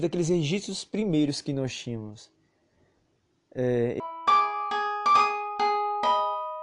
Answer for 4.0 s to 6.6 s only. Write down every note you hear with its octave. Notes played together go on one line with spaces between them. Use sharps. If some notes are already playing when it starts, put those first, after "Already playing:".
Already playing: E4
G#4 D6
G#4
D6
G#4 D#6
G#4
D#5 B5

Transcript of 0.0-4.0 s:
daqueles registros primeiros que nós tínhamos é,